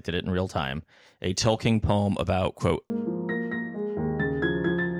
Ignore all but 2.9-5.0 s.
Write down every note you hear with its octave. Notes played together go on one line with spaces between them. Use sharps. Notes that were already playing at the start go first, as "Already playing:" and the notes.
Already playing: G#2 A#3
F3
A#3 A#6
A#3 A#6
G#3
D#2
C#3 A6
F3 G#6
F3 G#6
A6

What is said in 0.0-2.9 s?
did it in real time. A Tolkien poem about quote